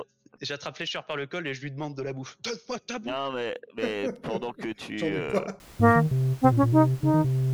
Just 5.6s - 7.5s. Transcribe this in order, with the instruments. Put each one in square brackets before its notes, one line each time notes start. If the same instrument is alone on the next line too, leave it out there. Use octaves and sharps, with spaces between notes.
[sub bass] G#2 [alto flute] A#3
[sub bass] D#3
C3
[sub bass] C3 [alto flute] C4
[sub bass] A#2
[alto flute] C#4
[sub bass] A#2
[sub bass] C3 [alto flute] D#4
[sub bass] C#3 [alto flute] D#4
[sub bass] D#3
C3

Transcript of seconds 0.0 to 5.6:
J'attrape Fletcher par le col et je lui demande de la bouffe. Donne-moi ta bouffe Non, mais, mais pendant que tu, euh,